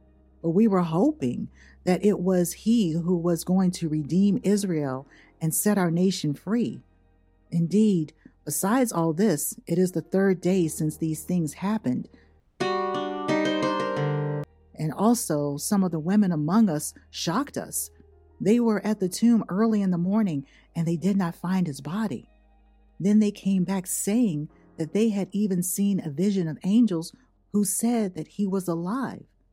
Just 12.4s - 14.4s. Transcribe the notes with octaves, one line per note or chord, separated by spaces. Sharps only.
G3 F#4
D4
G3 D#4
C5
D4 C5
A#4
D3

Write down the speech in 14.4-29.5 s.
And also, some of the women among us shocked us. They were at the tomb early in the morning and they did not find his body. Then they came back saying that they had even seen a vision of angels who said that he was alive.